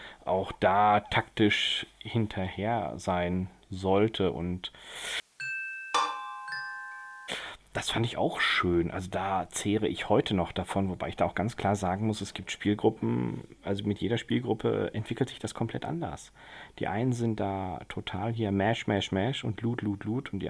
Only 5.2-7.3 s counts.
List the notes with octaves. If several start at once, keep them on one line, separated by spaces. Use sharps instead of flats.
G6 E7
G#5 C6 D6
G6 A6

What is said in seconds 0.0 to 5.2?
auch da taktisch hinterher sein sollte und